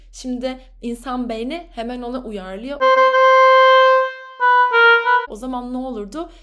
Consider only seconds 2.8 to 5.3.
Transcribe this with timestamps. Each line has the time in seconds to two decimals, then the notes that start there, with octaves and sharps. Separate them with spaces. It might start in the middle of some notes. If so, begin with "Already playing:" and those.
2.81 C5
2.96 C5
3.13 C5
4.41 B4
4.72 A#4
5.05 B4